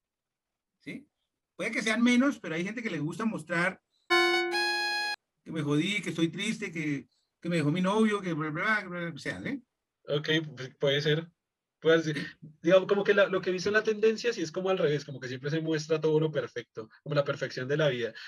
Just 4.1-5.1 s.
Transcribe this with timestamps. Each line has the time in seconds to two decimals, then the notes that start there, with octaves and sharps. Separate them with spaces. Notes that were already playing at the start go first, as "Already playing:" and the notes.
Already playing: F4 F#5
4.52 G#5